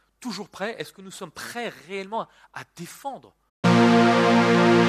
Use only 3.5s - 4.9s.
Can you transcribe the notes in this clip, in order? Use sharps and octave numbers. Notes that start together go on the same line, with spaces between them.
A#2 F3 A#3